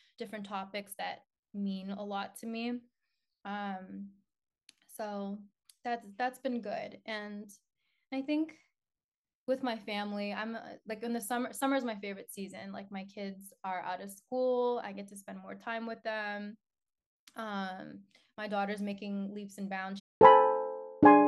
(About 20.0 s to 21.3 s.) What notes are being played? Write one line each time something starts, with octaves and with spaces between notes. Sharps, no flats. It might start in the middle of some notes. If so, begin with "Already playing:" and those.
A4 C5 G#5 B5
D4 G#4 D5 G#5 C6